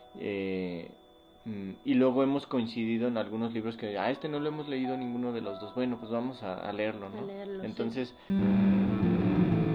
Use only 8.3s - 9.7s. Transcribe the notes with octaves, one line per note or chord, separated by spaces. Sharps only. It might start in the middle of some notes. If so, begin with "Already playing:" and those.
Already playing: G3
A2
A2
A2
A2
A2 F3
A2 F#3
A2 D#3
A2 E3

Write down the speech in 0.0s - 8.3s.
eh, y luego hemos coincidido en algunos libros que, ah, este no lo hemos leído ninguno de los dos, bueno, pues vamos a, a leerlo, ¿no? A leerlo, sí. Entonces